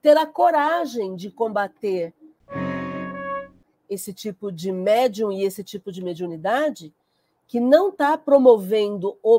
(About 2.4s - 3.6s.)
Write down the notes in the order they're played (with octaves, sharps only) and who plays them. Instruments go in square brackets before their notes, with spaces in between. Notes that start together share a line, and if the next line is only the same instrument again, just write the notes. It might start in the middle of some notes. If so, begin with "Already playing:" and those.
[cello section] F#2 C#3 F#3 C4 D#4 [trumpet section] C#5
[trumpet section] C#5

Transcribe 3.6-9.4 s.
esse tipo de médium e esse tipo de mediunidade que não está promovendo o